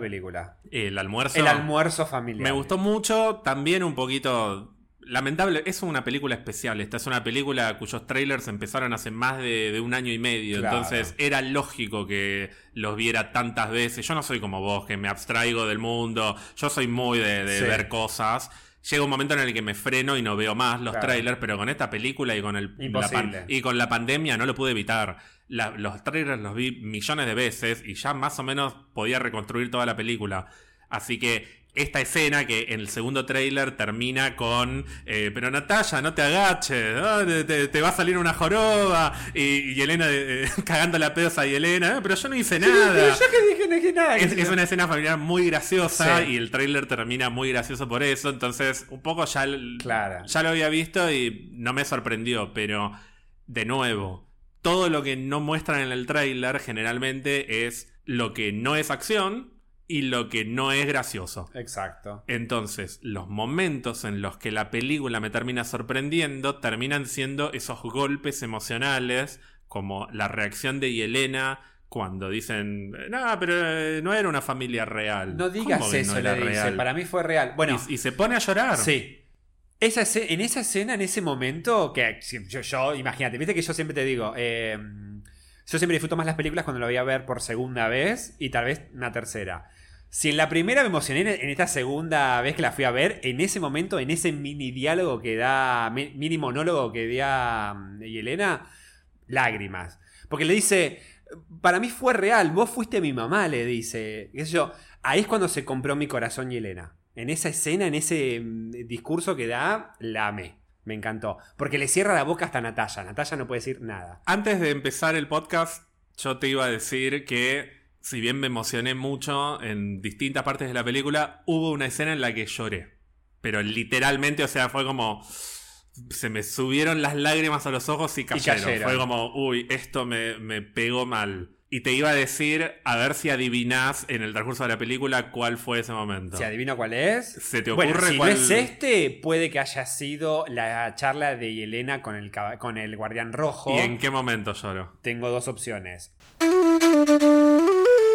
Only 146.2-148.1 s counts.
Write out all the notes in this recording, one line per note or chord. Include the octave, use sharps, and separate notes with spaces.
E4
F#4
E4
E4
D4
D4
D4
E4
G4
F#4
B4
A4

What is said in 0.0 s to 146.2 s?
película? El almuerzo. El almuerzo familiar. Me gustó mucho, también un poquito lamentable. Es una película especial. Esta es una película cuyos trailers empezaron hace más de, de un año y medio. Claro. Entonces era lógico que los viera tantas veces. Yo no soy como vos, que me abstraigo del mundo. Yo soy muy de, de Sí. ver cosas. Llega un momento en el que me freno y no veo más los Claro. trailers, pero con esta película y con, el, la y con la pandemia no lo pude evitar. La- los trailers los vi millones de veces y ya más o menos podía reconstruir toda la película. Así que esta escena que en el segundo trailer termina con eh, pero Natalia no te agaches te, va a salir una joroba y, y Elena eh, cagando la pedos a Elena "Ah, pero yo no hice nada Pero yo que dije, no dije nada. es, es una escena familiar muy graciosa Sí. y el tráiler termina muy gracioso por eso. Entonces, un poco ya, Claro. ya lo había visto y no me sorprendió. Pero, de nuevo, todo lo que no muestran en el tráiler generalmente es lo que no es acción y lo que no es gracioso. Exacto. Entonces, los momentos en los que la película me termina sorprendiendo terminan siendo esos golpes emocionales, como la reacción de Yelena cuando dicen, no, pero eh, no era una familia real. No digas ¿Cómo que eso, no era le dice. real? Para mí fue real. Bueno, y, y se pone a llorar. Sí. Esa en esa escena, en ese momento, que yo, imagínate, viste que yo siempre te digo, eh, yo siempre disfruto más las películas cuando lo voy a ver por segunda vez y tal vez una tercera. Si en la primera me emocioné, en- esta segunda vez que la fui a ver, en ese momento, en ese mini diálogo que da, mi- mini monólogo que da mm, Yelena, lágrimas. Porque le dice, para mí fue real, vos fuiste mi mamá, le dice. Qué yo, ahí es cuando se compró mi corazón Yelena. En esa escena, en ese mm, discurso que da, la amé. Me encantó. Porque le cierra la boca hasta Natalia. Natalia no puede decir nada. Antes de empezar el podcast, yo te iba a decir que, si bien me emocioné mucho en distintas partes de la película, hubo una escena en la que lloré. Pero literalmente, o sea, fue como. se me subieron las lágrimas a los ojos y cayeron. cayeron. Fue como, uy, esto me, me pegó mal. Y te iba a decir, a ver si adivinás en el transcurso de la película cuál fue ese momento. ¿Se adivina cuál es? ¿Se te Bueno, ocurre si cuál? no es este, puede que haya sido la charla de Yelena con el, con el guardián rojo. ¿Y en qué momento lloro? Tengo dos opciones.